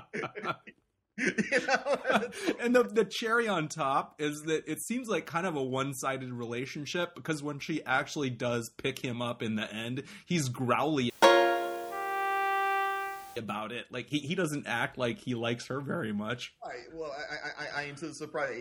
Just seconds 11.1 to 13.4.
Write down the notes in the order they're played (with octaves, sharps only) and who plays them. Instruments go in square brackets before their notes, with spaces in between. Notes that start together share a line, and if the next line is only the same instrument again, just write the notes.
[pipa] G#3 C#4 F4 [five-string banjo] A#4 C#5
[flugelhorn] G4